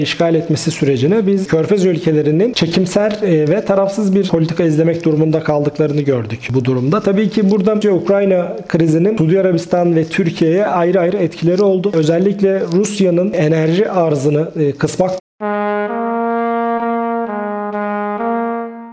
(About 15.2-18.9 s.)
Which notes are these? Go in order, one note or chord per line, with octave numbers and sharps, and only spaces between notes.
G#3
A#3
A#3
G#3
G#3
A#3